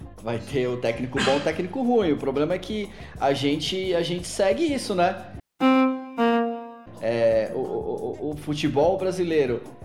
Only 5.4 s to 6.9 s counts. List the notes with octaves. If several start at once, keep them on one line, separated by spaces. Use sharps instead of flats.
C4
A#3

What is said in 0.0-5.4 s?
Vai ter o técnico bom o técnico ruim. O problema é que a gente, a gente segue isso, né?